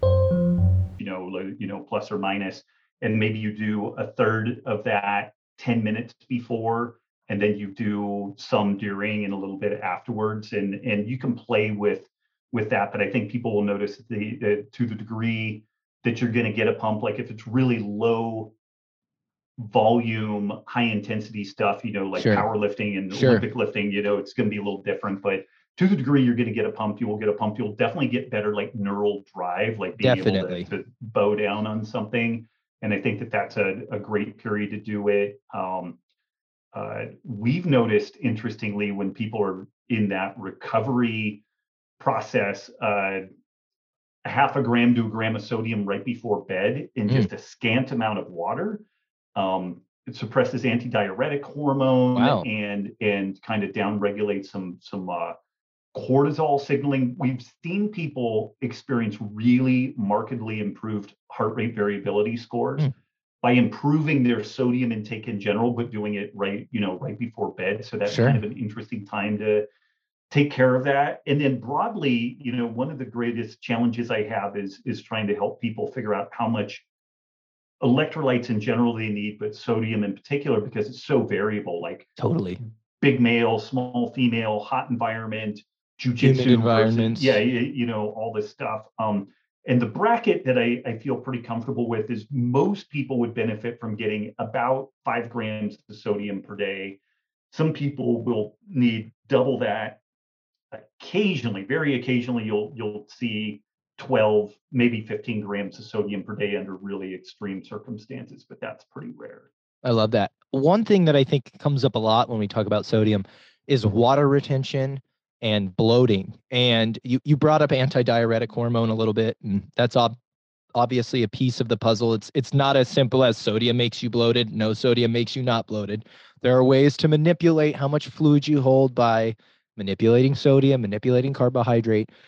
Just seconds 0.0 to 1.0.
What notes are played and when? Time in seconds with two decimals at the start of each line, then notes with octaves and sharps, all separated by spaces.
0.03 F#2 C5
0.31 F3
0.58 F#2